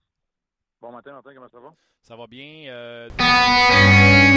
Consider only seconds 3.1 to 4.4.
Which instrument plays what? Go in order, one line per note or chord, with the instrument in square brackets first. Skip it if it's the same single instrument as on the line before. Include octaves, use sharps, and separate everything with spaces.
[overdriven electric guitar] B3
[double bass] G2 [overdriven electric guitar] C#4